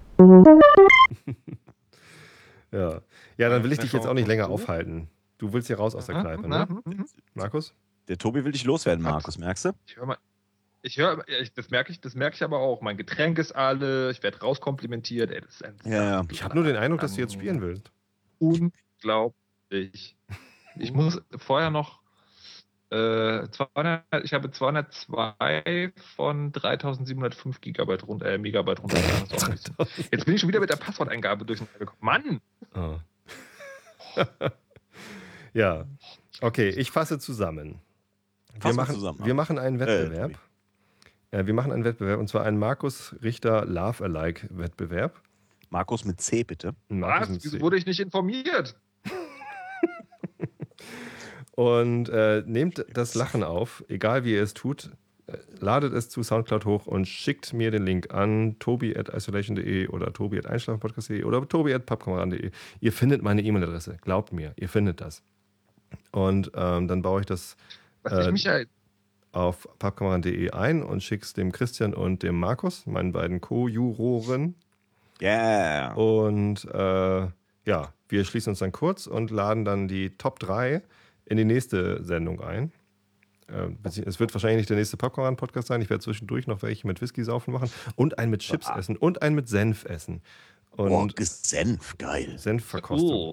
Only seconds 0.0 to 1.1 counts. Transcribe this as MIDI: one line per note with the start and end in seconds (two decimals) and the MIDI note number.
0.19 0.43 54
0.45 0.61 63
0.61 0.74 74
0.77 0.88 67
0.90 1.05 84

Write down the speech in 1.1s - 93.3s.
ja. ja, dann will ich dich jetzt auch nicht länger aufhalten. Du willst hier raus aus der Kneipe, ne? Markus? Der Tobi will dich loswerden, Markus, merkst du? Ich höre mal. Ich höre, das merke ich, das merke ich aber auch. Mein Getränk ist alle, ich werde rauskomplimentiert. Ey, das ist ein ja, ja. Ich habe nur den Eindruck, dass du jetzt spielen willst. Unglaublich. Ich muss vorher noch äh, 200, ich habe 202 von 3705 Gigabyte runter, äh, Megabyte runter. Jetzt bin ich schon wieder mit der Passworteingabe durcheinander gekommen. Mann! Oh. ja, okay, ich fasse zusammen. Wir machen, zusammen, wir machen einen äh, Wettbewerb. Äh, wir machen einen Wettbewerb und zwar einen Markus Richter Love Alike Wettbewerb. Markus mit C, bitte. Markus Was? Wieso wurde ich nicht informiert? Und äh, nehmt das Lachen auf, egal wie ihr es tut. Äh, ladet es zu Soundcloud hoch und schickt mir den Link an tobi.isolation.de oder tobi.einschlafenpodcast.de oder tobi.pappkameraden.de. Ihr findet meine E-Mail-Adresse. Glaubt mir, ihr findet das. Und ähm, dann baue ich das äh, Michael auf pappkameraden.de ein und schick's dem Christian und dem Markus, meinen beiden Co-Juroren. Yeah. Und äh, ja, wir schließen uns dann kurz und laden dann die Top 3 in die nächste Sendung ein. Äh, es wird wahrscheinlich nicht der nächste Popcorn-Podcast sein. Ich werde zwischendurch noch welche mit Whisky saufen machen und einen mit Chips ah. essen und einen mit Senf essen. Und Boah, Senf, geil. Senfverkostung. Oh.